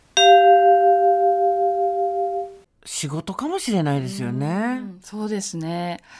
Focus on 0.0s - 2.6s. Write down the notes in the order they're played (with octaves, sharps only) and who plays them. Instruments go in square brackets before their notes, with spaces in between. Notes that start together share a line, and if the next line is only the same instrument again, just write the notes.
[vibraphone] G4 F5